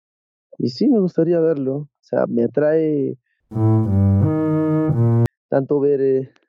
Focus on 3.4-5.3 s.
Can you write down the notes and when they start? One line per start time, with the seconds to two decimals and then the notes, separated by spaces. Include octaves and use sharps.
3.54 A2
3.89 G2
4.24 D#3
4.93 A#2